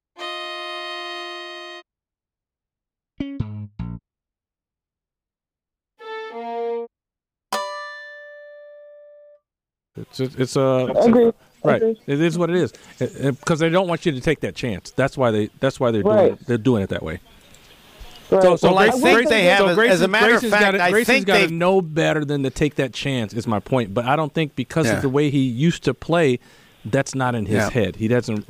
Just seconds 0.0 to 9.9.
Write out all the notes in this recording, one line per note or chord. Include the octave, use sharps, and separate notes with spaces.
F4 D#5
C#4
G#2
A#1
A4
A#3
D5 B5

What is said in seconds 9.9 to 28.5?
It's it's uh, it's a, Agreed. right. It is what it is because they don't want you to take that chance. That's why they that's why they're doing Right. it. they're doing it that way. Right. So, so Well, I Grayson- think Grayson- they have so a- as a Grayson- matter of fact, gotta, I Grayson's think got to they've- know better than to take that chance. Is my point. But I don't think because Yeah. of the way he used to play, that's not in his Yeah. head. He doesn't.